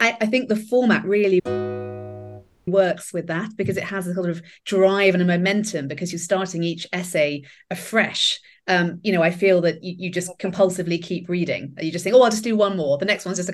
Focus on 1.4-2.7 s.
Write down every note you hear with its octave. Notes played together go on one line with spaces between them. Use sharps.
G#2 F#4 B4 D#5